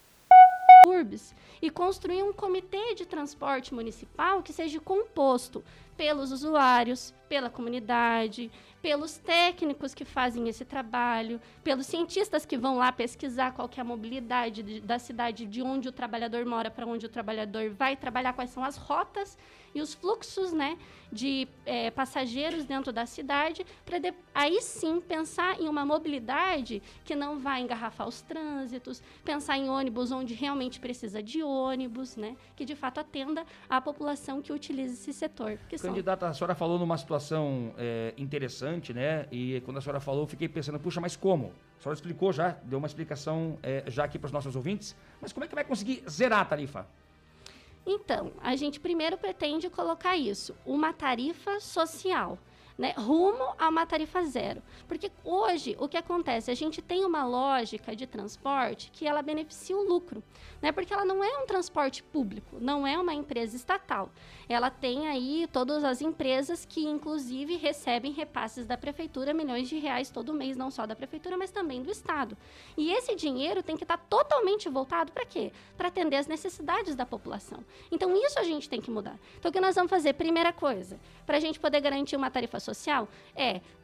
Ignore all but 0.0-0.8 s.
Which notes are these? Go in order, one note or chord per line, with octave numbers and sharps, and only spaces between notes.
F#5
F#5